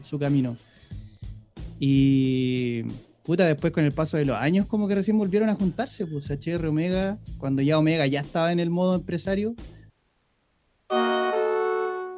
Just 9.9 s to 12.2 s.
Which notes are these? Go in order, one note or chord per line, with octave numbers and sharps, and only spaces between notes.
A#3 F#4 D#5
F#4 A4